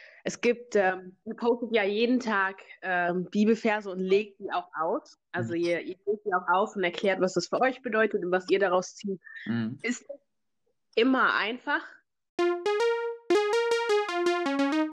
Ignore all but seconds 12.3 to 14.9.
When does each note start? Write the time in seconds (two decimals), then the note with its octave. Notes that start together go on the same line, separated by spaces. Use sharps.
12.39 F4
12.66 G#4
12.80 A#4
13.30 F4
13.35 G#4
13.53 A#4
13.71 A#4
13.89 G#4
14.09 F4
14.26 F4
14.46 C#4
14.59 C#4
14.72 D#4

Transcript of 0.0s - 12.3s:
es gibt, ähm, ihr postet ja jeden Tag ähm, Bibelverse und legt die auch aus. Also mhm. ihr, ihr legt die auch auf und erklärt, was das für euch bedeutet und was ihr daraus zieht. Mhm. Ist das immer einfach?